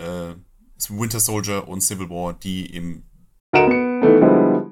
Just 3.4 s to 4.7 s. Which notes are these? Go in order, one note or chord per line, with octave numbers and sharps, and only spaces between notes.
D2 A#4 D#5 F#5 D7 E7
B3 C#7
D#3 E3 A3 B3
D3 F3 G3 G#3 B3 E4